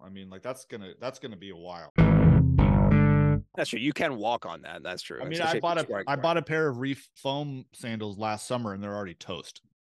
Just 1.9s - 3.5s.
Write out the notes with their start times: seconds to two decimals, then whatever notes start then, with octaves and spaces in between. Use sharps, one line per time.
1.98 G#1 E3
2.23 E2 C3
2.58 G1
2.91 G1 D3 G#3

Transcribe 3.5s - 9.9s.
That's true. You can walk on that. That's true. I mean, I bought a I bought a pair of reef foam sandals last summer, and they're already toast.